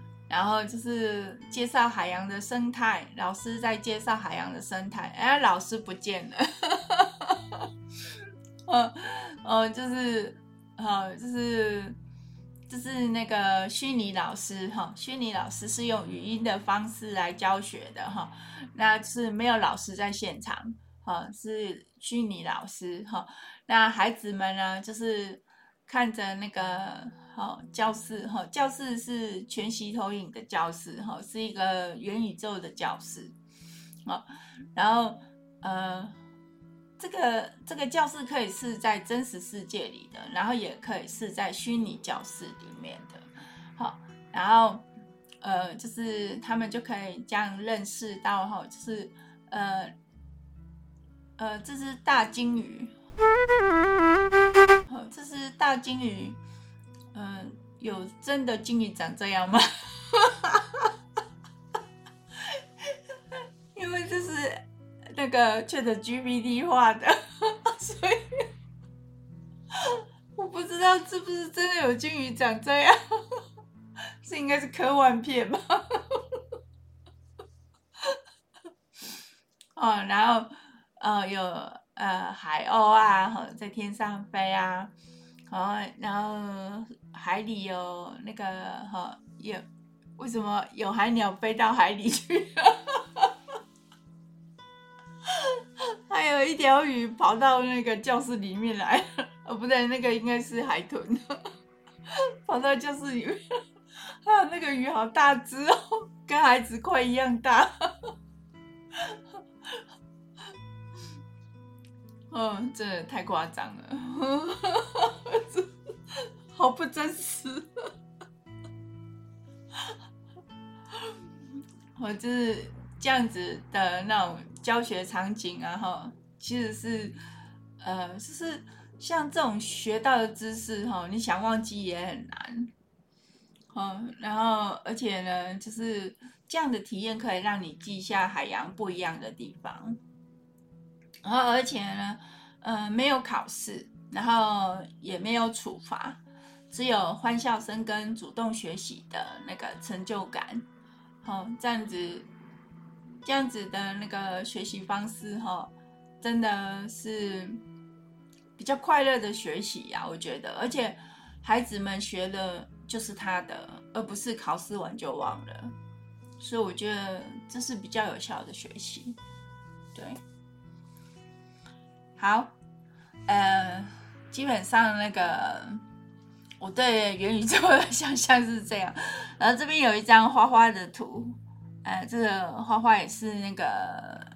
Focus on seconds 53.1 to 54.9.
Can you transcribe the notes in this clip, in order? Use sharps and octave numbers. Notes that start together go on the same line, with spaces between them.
A4
B4
B4
G4
E4
G4
E4
G4
G4
G4
G4